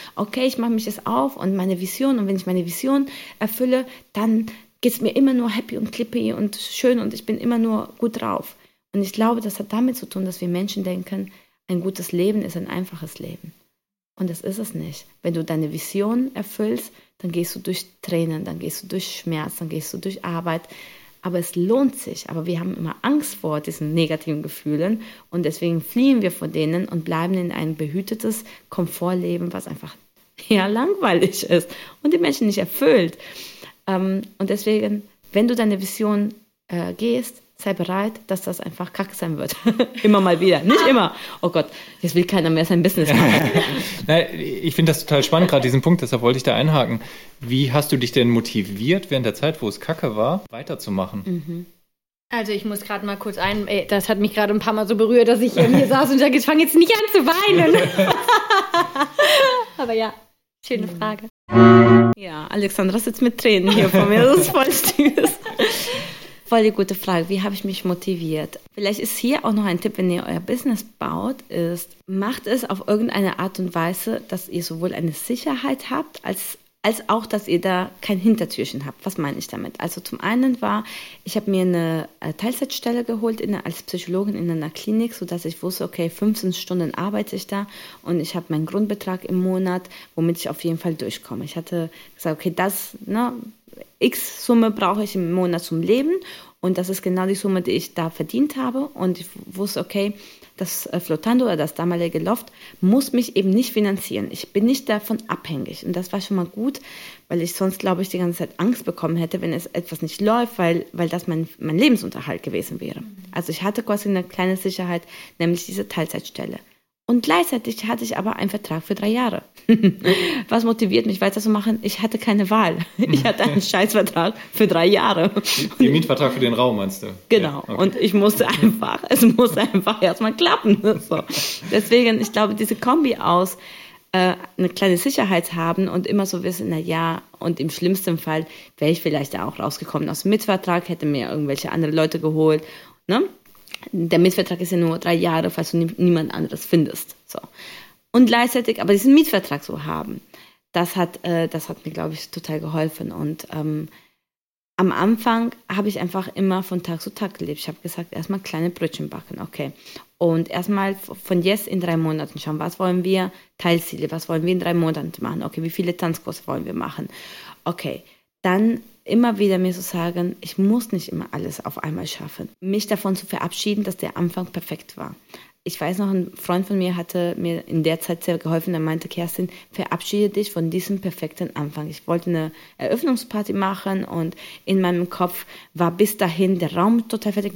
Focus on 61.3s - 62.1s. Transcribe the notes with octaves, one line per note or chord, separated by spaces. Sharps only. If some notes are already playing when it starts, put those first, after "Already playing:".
A#2 F#4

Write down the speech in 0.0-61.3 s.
Okay, ich mache mich jetzt auf und meine Vision, und wenn ich meine Vision erfülle, dann geht es mir immer nur happy und clippy und schön und ich bin immer nur gut drauf. Und ich glaube, das hat damit zu tun, dass wir Menschen denken, ein gutes Leben ist ein einfaches Leben. Und das ist es nicht. Wenn du deine Vision erfüllst, dann gehst du durch Tränen, dann gehst du durch Schmerz, dann gehst du durch Arbeit. Aber es lohnt sich. Aber wir haben immer Angst vor diesen negativen Gefühlen und deswegen fliehen wir vor denen und bleiben in ein behütetes Komfortleben, was einfach ja langweilig ist und die Menschen nicht erfüllt. Ähm, und deswegen, wenn du deine Vision äh, gehst, sei bereit, dass das einfach kacke sein wird. immer mal wieder. Nicht immer. Oh Gott, jetzt will keiner mehr sein Business machen. Nein, ich finde das total spannend, gerade diesen Punkt, deshalb wollte ich da einhaken. Wie hast du dich denn motiviert, während der Zeit, wo es kacke war, weiterzumachen? Mhm. Also ich muss gerade mal kurz ein, ey, das hat mich gerade ein paar Mal so berührt, dass ich hier saß und sage, ich fange jetzt nicht an zu weinen. Aber ja, schöne Frage.